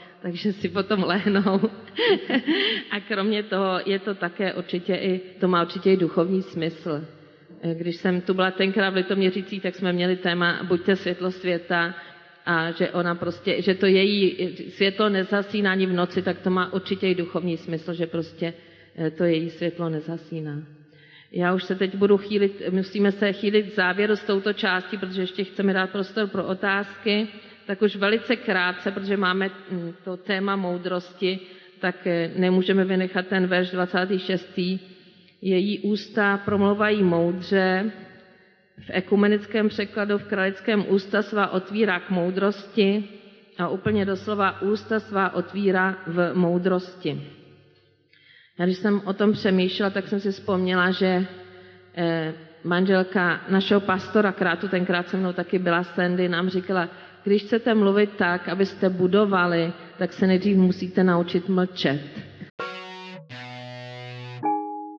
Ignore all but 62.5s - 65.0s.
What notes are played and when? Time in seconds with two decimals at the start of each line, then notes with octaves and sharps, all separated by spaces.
62.60 F#3 B4 C#5 C#6
63.31 B2
64.43 D#4 G#4 G#5